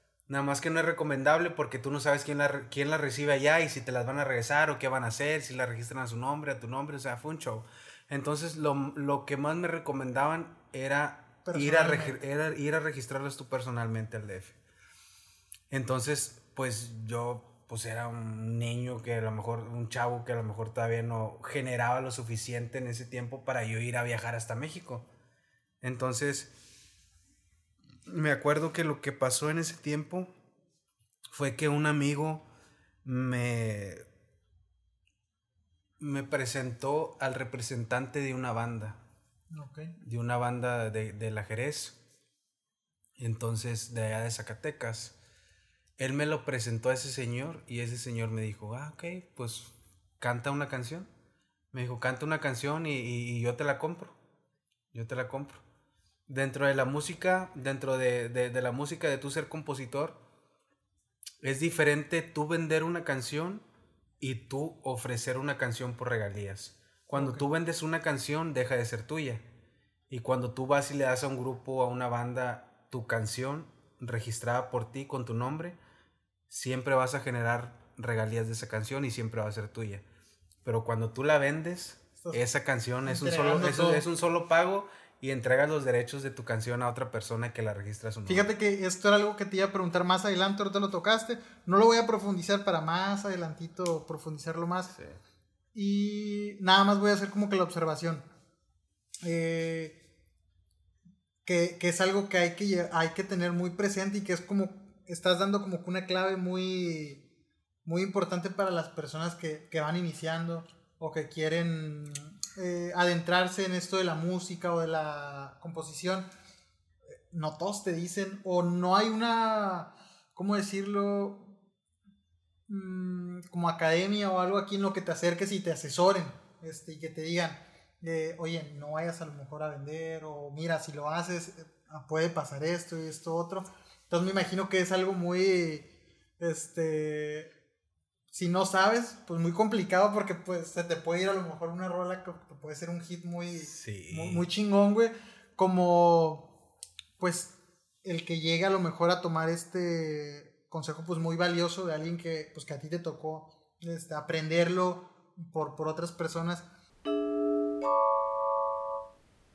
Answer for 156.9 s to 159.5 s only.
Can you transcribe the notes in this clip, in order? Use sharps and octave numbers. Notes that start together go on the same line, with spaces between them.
D4 G#4 E5 E6
C#5 E5 A5 B5 C#6 D6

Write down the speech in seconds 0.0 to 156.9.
nada más que no es recomendable porque tú no sabes quién la, quién la recibe allá y si te las van a regresar o qué van a hacer, si la registran a su nombre, a tu nombre, o sea, fue un show. Entonces, lo, lo que más me recomendaban era ir a, era ir a registrarlas tú personalmente al DF. Entonces, pues yo pues era un niño que a lo mejor, un chavo que a lo mejor todavía no generaba lo suficiente en ese tiempo para yo ir a viajar hasta México. Entonces, me acuerdo que lo que pasó en ese tiempo fue que un amigo me, me presentó al representante de una banda. De una banda de, de la Jerez. Entonces, de allá de Zacatecas. Él me lo presentó a ese señor y ese señor me dijo, ah, ok, pues canta una canción. Me dijo, canta una canción y, yo te la compro. Yo te la compro. Dentro de la música, dentro de, de, la música de tu ser compositor, es diferente tú vender una canción y tú ofrecer una canción por regalías. Cuando tú vendes una canción, deja de ser tuya. Y cuando tú vas y le das a un grupo, a una banda, tu canción registrada por ti con tu nombre, siempre vas a generar regalías de esa canción y siempre va a ser tuya. Pero cuando tú la vendes, esa canción es un, solo, es, un solo pago y entregas los derechos de tu canción a otra persona que la registra su nombre. Fíjate que esto era algo que te iba a preguntar más adelante, ahorita lo tocaste. No lo voy a profundizar para más adelantito profundizarlo más. Y nada más voy a hacer como que la observación. Eh, que, que, es algo que hay, que hay que tener muy presente y que es como estás dando como que una clave muy, muy importante para las personas que, que van iniciando o que quieren eh, adentrarse en esto de la música o de la composición. No todos te dicen, o no hay una, ¿cómo decirlo? Mm, como academia o algo aquí en lo que te acerques y te asesoren este, y que te digan, eh, oye, no vayas a lo mejor a vender o mira, si lo haces eh, puede pasar esto y esto otro. Entonces me imagino que es algo muy, este, si no sabes, pues muy complicado porque pues se te puede ir a lo mejor una rola que puede ser un hit muy, muy, chingón, güey. Como, pues, el que llega a lo mejor a tomar este consejo pues muy valioso de alguien que, pues, que a ti te tocó este, aprenderlo por, por otras personas